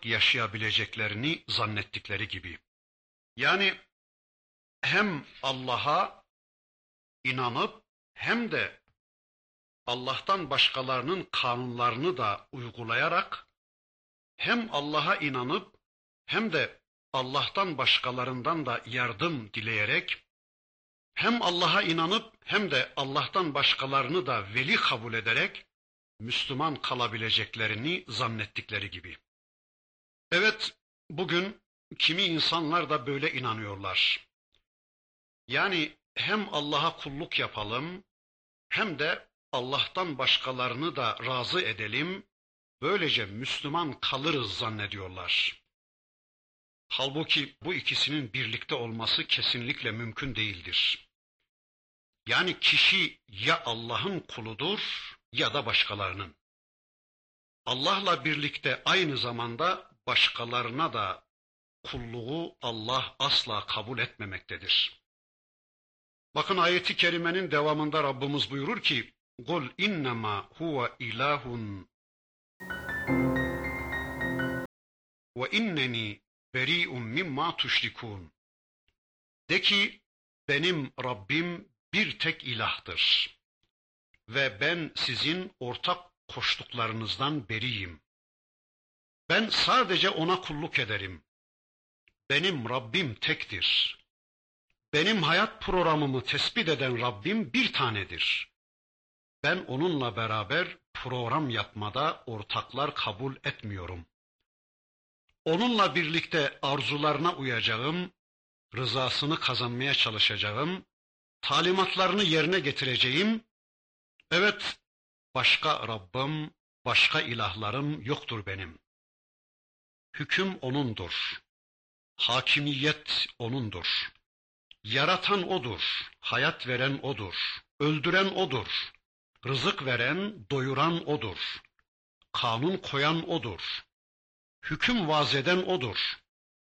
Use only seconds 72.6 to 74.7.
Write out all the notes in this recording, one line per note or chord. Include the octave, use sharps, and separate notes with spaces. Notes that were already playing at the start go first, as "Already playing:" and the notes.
Already playing: F#3 A#6
F#6
A6
C#2 C3 F3 C4 C7
A#6
C7
C7
A#6
C3 F3 C4 A#6
F#6